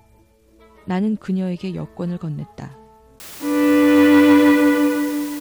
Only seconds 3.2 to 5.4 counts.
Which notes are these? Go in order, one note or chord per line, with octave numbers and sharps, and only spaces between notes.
D4 B4